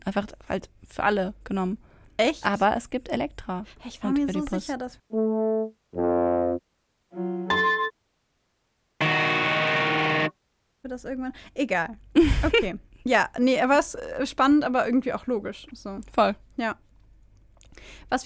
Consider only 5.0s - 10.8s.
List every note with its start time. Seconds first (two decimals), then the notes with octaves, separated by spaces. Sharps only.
5.13 A3
5.95 F2
7.14 F#3 F4
7.50 A4 C6 A6
9.02 D#3 F#4